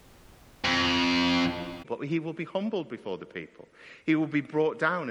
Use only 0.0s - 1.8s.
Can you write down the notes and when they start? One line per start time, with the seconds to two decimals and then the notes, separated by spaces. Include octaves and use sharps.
0.65 F2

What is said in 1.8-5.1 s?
but he will be humbled before the people. He will be brought down,